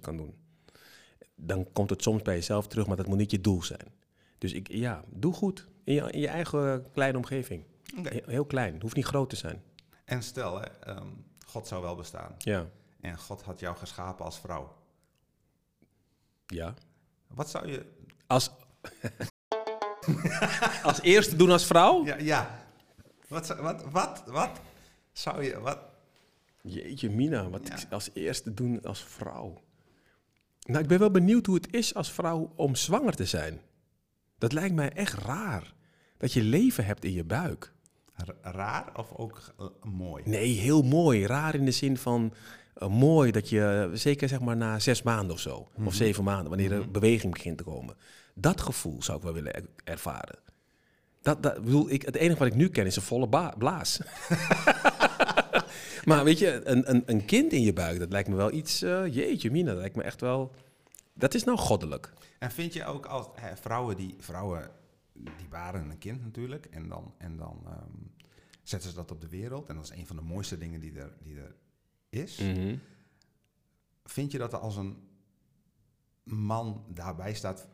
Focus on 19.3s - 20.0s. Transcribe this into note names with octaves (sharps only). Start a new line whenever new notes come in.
A3
A3
G#3